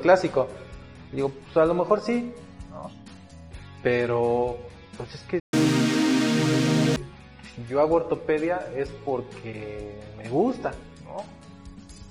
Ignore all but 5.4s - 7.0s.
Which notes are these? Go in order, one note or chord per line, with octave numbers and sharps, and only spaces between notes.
C3 D#3 A#3 D#4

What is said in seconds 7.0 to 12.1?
si yo hago ortopedia es porque me gusta, ¿no? O